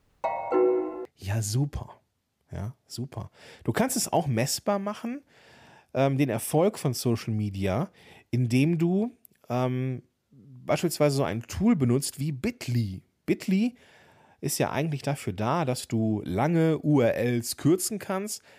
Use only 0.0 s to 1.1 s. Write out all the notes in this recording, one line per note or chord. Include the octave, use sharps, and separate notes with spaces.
E5 F5 G5 A#5
D#4 F#4 B4 G5